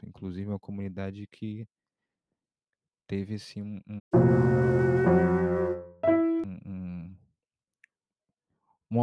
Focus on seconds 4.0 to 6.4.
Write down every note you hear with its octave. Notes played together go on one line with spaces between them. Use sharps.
F1 F2 A#2 F#4
F2 F#3
E4 E5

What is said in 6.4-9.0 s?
um, uma